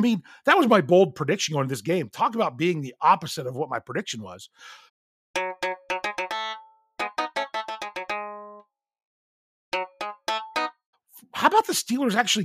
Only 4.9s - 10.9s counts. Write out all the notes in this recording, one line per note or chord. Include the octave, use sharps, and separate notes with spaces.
F#3
F#3
F#3
G#3
F#3
A3
G#3 B3
B3 D#4
A3 C#4
A3
A3
G#3
F#3
G#3
F#3
G#3
A3
B3 D#4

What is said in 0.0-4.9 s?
mean, that was my bold prediction on this game. Talk about being the opposite of what my prediction was.